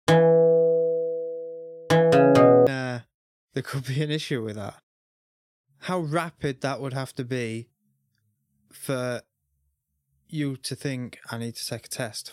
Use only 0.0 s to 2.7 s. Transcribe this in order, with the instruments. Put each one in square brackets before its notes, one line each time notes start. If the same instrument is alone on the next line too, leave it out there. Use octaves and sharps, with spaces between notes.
[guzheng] E3
E3
C#3
B2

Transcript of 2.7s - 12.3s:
uh, there could be an issue with that. How rapid that would have to be for you to think I need to take a test to